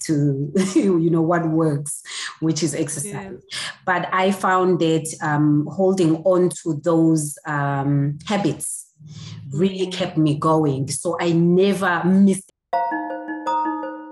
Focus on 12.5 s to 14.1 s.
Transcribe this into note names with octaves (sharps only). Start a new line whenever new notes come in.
C5 F5 A#5
D#4
C5
D#4
C5 A#5 D#6
D#4
C5